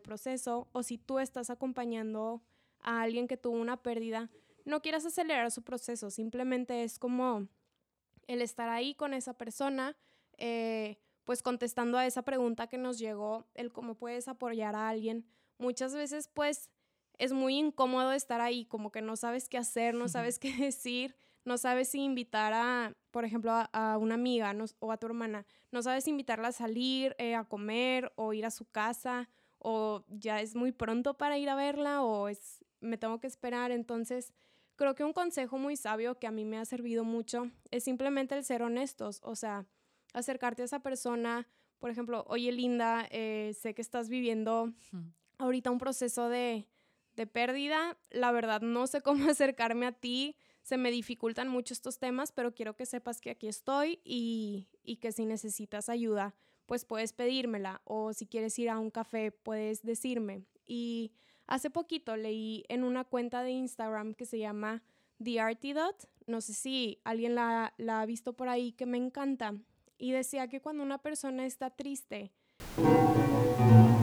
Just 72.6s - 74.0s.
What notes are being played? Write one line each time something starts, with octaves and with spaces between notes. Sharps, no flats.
E3
B2 D#3
C#3
B2
B2
A#2
A#2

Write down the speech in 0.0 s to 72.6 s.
proceso o si tú estás acompañando a alguien que tuvo una pérdida, no quieras acelerar su proceso, simplemente es como el estar ahí con esa persona, eh, pues contestando a esa pregunta que nos llegó, el cómo puedes apoyar a alguien. Muchas veces pues es muy incómodo estar ahí, como que no sabes qué hacer, no sabes qué decir, no sabes si invitar a, por ejemplo, a, una amiga o a tu hermana, no sabes invitarla a salir, eh, a comer o ir a su casa, o ya es muy pronto para ir a verla o es, me tengo que esperar. Entonces, creo que un consejo muy sabio que a mí me ha servido mucho es simplemente el ser honestos, o sea, acercarte a esa persona, por ejemplo, oye Linda, eh, sé que estás viviendo ahorita un proceso de, de pérdida, la verdad no sé cómo acercarme a ti, se me dificultan mucho estos temas, pero quiero que sepas que aquí estoy y, y, que si necesitas ayuda, pues puedes pedírmela. O si quieres ir a un café, puedes decirme. Y hace poquito leí en una cuenta de Instagram que se llama The no sé si alguien la, la ha visto por ahí, que me encanta. Y decía que cuando una persona está triste,